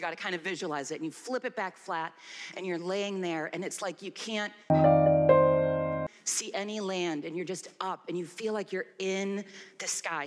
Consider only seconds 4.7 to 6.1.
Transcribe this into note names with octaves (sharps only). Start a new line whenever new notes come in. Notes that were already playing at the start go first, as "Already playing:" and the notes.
Already playing: F2 D#3 D#5 G5
D5 F5
D5
C5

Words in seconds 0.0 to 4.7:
You got to kind of visualize it, and you flip it back flat, and you're laying there, and it's like you can't